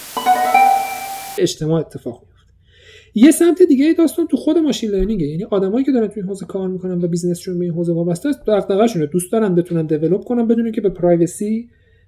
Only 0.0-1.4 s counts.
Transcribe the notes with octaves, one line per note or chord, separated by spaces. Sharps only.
B5
F#5
D#5
E5
G5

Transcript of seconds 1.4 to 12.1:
اجتماع اتفاق یه سمت دیگه داستان تو خود machine learning ه یعنی آدمایی که دارن تو این حوزه کار می‌کنن و business شون به این حوزه وابسته است دغدغه‌شونه دوست دارن بتونن develop کنن بدون که به privacy